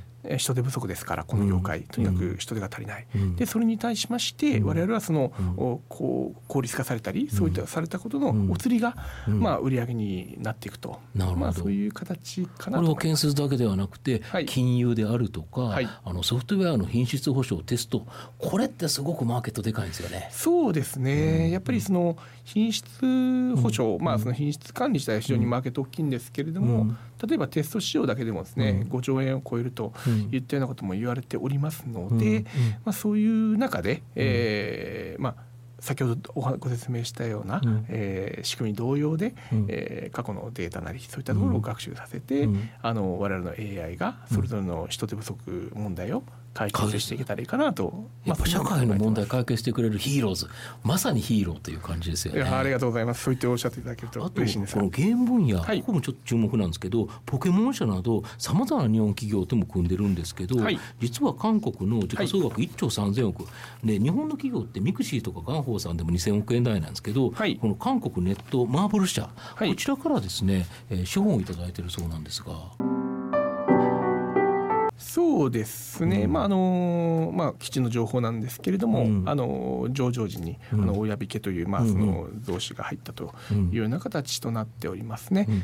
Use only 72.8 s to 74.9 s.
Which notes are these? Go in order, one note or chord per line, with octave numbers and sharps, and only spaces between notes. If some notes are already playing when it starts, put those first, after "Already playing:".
Already playing: B2 G3 C4
D5
B2 F#3 B3 D4 G4
F#4
G4
A4